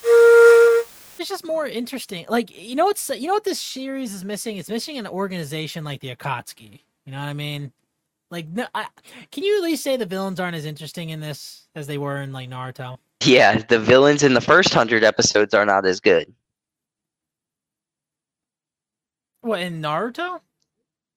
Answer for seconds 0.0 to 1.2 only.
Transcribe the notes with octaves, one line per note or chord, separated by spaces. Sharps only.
A#4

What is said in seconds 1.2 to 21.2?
it's just more interesting. Like you know what's you know what this series is missing? It's missing an organization like the Akatsuki. You know what I mean? Like, no, I, can you at least say the villains aren't as interesting in this as they were in like Naruto? Yeah, the villains in the first hundred episodes are not as good. What in Naruto?